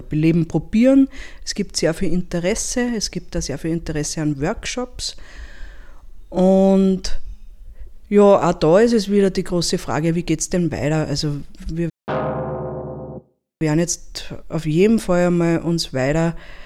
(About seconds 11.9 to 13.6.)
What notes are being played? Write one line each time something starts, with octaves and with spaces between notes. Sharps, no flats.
D2 C3 D#3 G#3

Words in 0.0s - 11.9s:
beleben probieren. Es gibt sehr viel Interesse, es gibt da sehr viel Interesse an Workshops. Und ja, auch da ist es wieder die große Frage, wie geht es denn weiter? Also wir